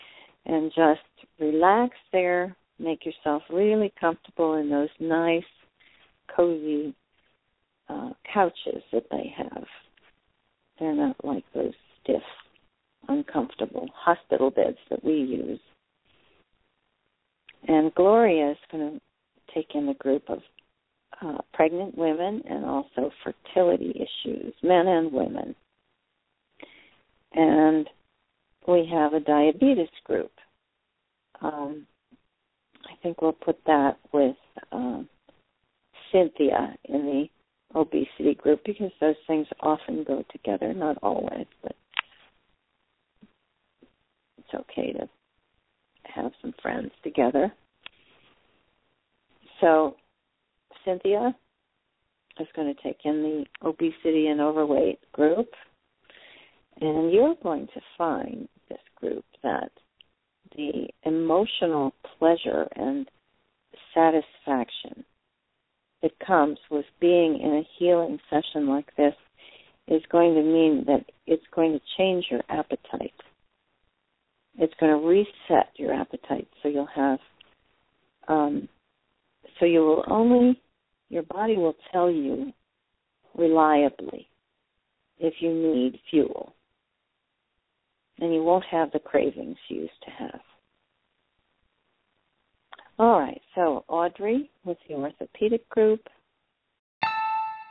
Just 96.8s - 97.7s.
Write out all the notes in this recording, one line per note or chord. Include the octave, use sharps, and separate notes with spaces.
A5 E6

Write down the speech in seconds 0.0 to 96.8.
And just relax there, make yourself really comfortable in those nice, cozy uh, couches that they have. They're not like those stiff, uncomfortable hospital beds that we use. And Gloria is going to take in the group of uh, pregnant women and also fertility issues, men and women. And we have a diabetes group. Um, I think we'll put that with um, Cynthia in the obesity group because those things often go together, not always, but it's okay to have some friends together. So Cynthia is going to take in the obesity and overweight group. And you're going to find this group that the emotional pleasure and satisfaction that comes with being in a healing session like this is going to mean that it's going to change your appetite. It's going to reset your appetite so you'll have um, so you will only your body will tell you reliably if you need fuel. And you won't have the cravings you used to have. All right, so Audrey with the orthopedic group,